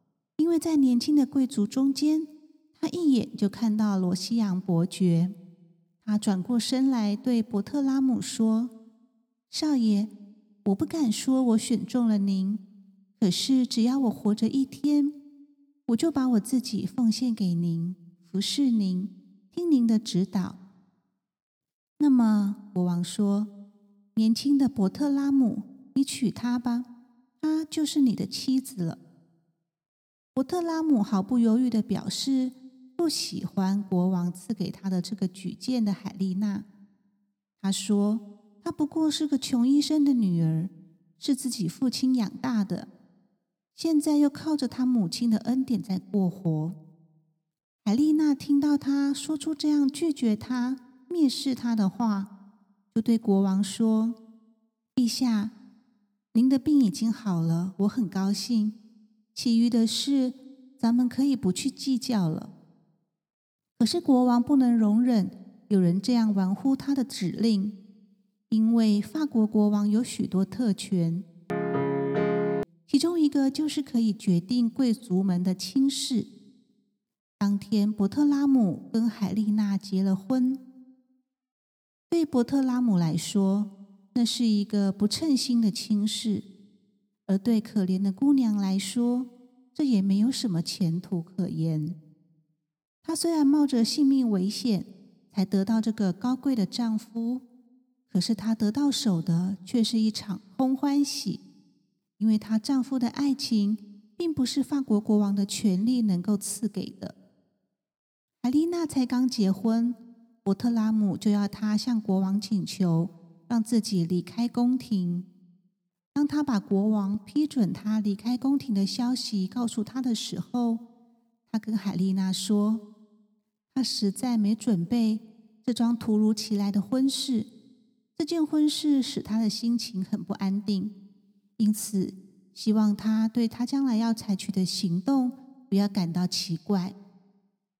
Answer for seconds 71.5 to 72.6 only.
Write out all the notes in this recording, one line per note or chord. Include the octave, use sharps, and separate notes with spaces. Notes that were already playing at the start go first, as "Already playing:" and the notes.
Already playing: C#3 F3 G#3
C#3
F3 G#3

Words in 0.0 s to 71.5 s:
因为在年轻的贵族中间，她一眼就看到罗西昂伯爵。他转过身来对伯特拉姆说：“少爷，我不敢说我选中了您，可是只要我活着一天，我就把我自己奉献给您，服侍您，听您的指导。”那么国王说：“年轻的伯特拉姆，你娶她吧，她就是你的妻子了。”伯特拉姆毫不犹豫的表示不喜欢国王赐给他的这个举荐的海丽娜。他说：“她不过是个穷医生的女儿，是自己父亲养大的，现在又靠着他母亲的恩典在过活。”海丽娜听到他说出这样拒绝他、蔑视他的话，就对国王说：“陛下，您的病已经好了，我很高兴。”其余的事，咱们可以不去计较了。可是国王不能容忍有人这样玩忽他的指令，因为法国国王有许多特权，